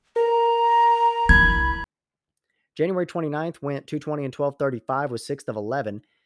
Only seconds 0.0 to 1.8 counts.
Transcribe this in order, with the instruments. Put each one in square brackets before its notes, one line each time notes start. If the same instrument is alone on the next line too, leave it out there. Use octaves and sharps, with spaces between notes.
[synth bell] A#4 [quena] A#5
[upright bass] D4 E4 [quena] B5 [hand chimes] G#6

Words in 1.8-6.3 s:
January 29th went 220 and 1235 was 6th of 11.